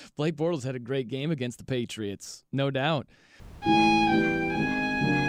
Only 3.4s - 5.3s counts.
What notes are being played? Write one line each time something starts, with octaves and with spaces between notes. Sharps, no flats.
A2 E3 G#3 G#5
E3 G3 B3 G5
D#3 G#3 C4 G#5
C#3 F#3 A#3 D4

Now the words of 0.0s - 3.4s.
Blake Bortles had a great game against the Patriots, no doubt.